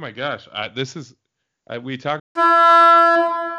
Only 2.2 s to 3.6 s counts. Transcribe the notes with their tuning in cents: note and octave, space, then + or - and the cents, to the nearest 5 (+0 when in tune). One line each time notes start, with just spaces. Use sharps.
E4 +35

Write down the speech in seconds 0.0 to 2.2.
my gosh, I, this is." I, we talk